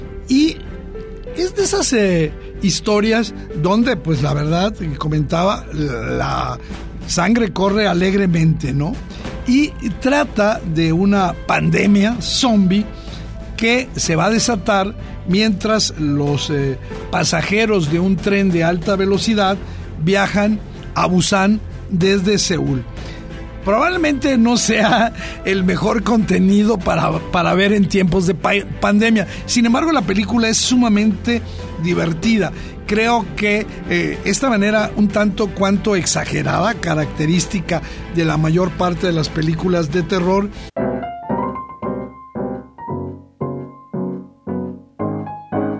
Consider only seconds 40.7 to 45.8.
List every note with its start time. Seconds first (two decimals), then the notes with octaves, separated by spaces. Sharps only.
40.76 C#2 B2 G3 C4 E5
41.03 F5
41.23 A5
41.29 C#2 B2 G3 C4 A#5
41.38 B5
41.43 C6
41.55 C6
41.69 C6
41.82 C#2 B2 G3 C4 C6
42.35 C#2 B2 G3 C4
42.78 A#5
42.87 F#1 F#2 C#3 F#3 B3 B5
43.40 F#1 F#2 C#3 F#3 B3 C6
43.93 F#1 F#2 C#3 F#3 B3
44.47 F#1 F#2 C#3 F#3 B3
44.99 G#1 G#2 D#3 G#3 C#4 C6
45.26 G#5
45.52 G#1 G#2 D#3 G#3 C#4 F#5